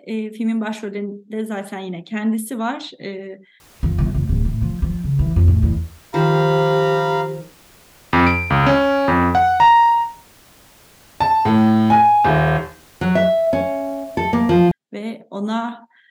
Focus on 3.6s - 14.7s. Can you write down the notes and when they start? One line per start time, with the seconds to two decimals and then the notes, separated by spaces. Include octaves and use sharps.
3.83 F2
3.98 G1
4.14 F1
4.29 D1
4.45 A2
4.62 F3
4.82 F3
5.04 C#3
5.19 E3
5.36 F2
5.48 A2
5.63 E2
6.14 D#3 F3 G4 C5 F5 A#5 B5
8.13 F2
8.27 D7
8.50 C#2
8.66 C#4
9.08 F2
9.35 F#5
9.60 A#5
11.20 A5
11.45 A2
11.90 G#5
12.24 D#1
13.01 F#3
13.15 E5
13.53 C#4
14.17 A4
14.33 A#3
14.49 F3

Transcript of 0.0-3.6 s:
E, filmin başrolünde zaten yine kendisi var e,